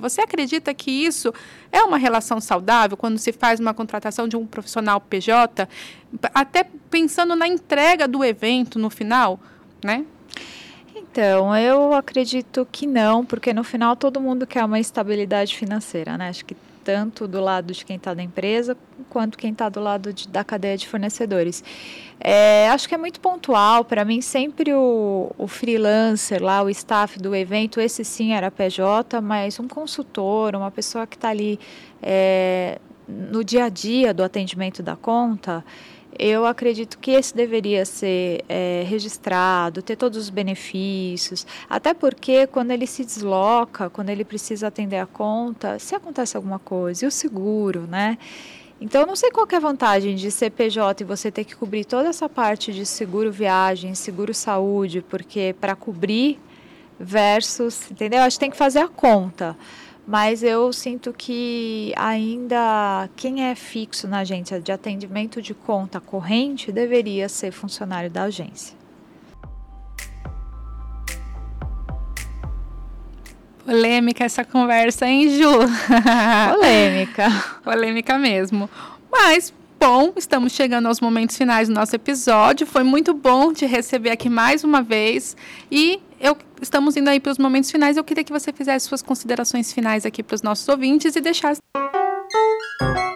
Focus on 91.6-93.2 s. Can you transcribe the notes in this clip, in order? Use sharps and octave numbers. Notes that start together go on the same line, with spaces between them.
C#4
F#4 G4
A4 A#6 C7
F6 F#6 G#6
G#1 C3 C#5 G#6
F#4 E5 C#6 C7